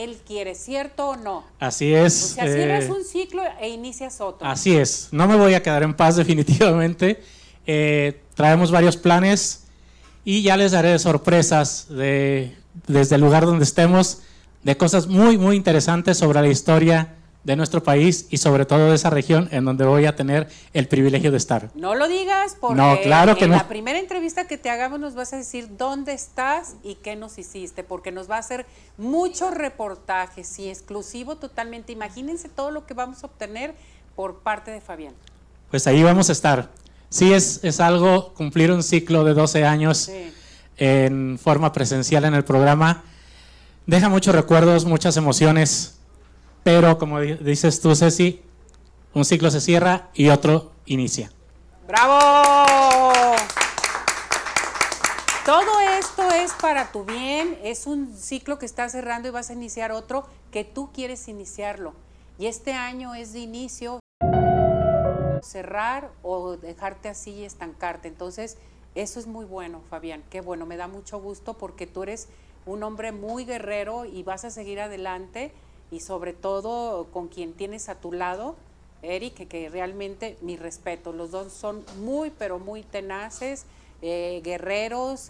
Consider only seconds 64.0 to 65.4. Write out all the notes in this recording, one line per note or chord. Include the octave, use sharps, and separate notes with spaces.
E1 D#2 C#3 F#3 A3 F5
F#5
F5
E5
F5
E5
D5
C#5
C#3 E3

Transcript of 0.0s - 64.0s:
él quiere, ¿cierto o no? Así es. O sea, cierras eh, un ciclo e inicias otro. Así es, no me voy a quedar en paz definitivamente. Eh, traemos varios planes y ya les daré sorpresas de, desde el lugar donde estemos de cosas muy, muy interesantes sobre la historia de nuestro país y sobre todo de esa región en donde voy a tener el privilegio de estar. No lo digas porque No, claro que en no. la primera entrevista que te hagamos nos vas a decir dónde estás y qué nos hiciste, porque nos va a hacer muchos reportajes y exclusivo totalmente. Imagínense todo lo que vamos a obtener por parte de Fabián. Pues ahí vamos a estar. Sí, es, es algo, cumplir un ciclo de 12 años Sí. en forma presencial en el programa. Deja muchos recuerdos, muchas emociones, pero como di- dices tú, Ceci, un ciclo se cierra y otro inicia. ¡Bravo! Todo esto es para tu bien, es un ciclo que estás cerrando y vas a iniciar otro que tú quieres iniciarlo. Y este año es de inicio,